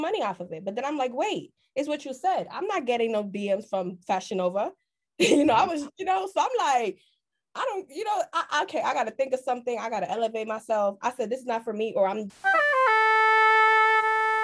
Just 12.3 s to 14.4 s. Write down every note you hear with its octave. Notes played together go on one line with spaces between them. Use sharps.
G5
E5
D5
C5
A4
A4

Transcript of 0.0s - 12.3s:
money off of it, but then I'm like, wait, it's what you said. I'm not getting no DMs from Fashion Nova. you know, I mm-hmm. was, you know, so I'm like, I don't, you know, I, okay, I got to think of something. I got to elevate myself. I said, this is not for me, or I'm